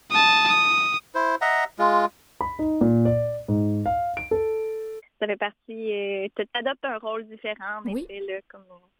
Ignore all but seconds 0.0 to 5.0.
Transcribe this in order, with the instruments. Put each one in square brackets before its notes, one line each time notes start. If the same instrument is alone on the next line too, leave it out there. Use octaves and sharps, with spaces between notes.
[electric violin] A5 D#6
D#6
[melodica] E4 C5
D#5 E5 F#5 A#5
G#3 F4
[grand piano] B5
D#4
A#2
D5
G#2
F5
D7
A4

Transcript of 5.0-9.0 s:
ça fait partie, euh, tu adoptes un rôle différent, en Oui. effet, là, comme